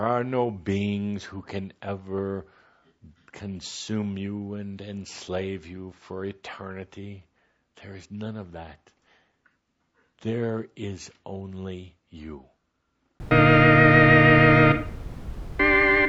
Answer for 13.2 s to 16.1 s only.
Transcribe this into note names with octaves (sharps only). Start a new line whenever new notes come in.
A#2 D3 D#4 A#4 D#5 F5
D4 G4 C6